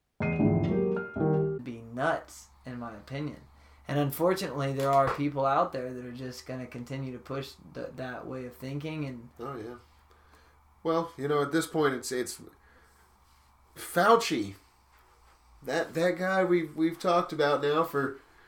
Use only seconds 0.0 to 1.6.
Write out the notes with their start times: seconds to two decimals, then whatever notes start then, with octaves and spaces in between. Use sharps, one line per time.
0.20 E2 D#5 C7 D#7
0.39 A#1 E2 G#2 D3 E3 F3
0.68 F#3 G#3 A#3 G4
0.96 F6
1.16 C2 D#3
1.34 G4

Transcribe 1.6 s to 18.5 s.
be nuts, in my opinion. And unfortunately, there are people out there that are just going to continue to push th- that way of thinking. And Oh yeah. Well, you know, at this point, it's it's Fauci. That that guy we've we've talked about now for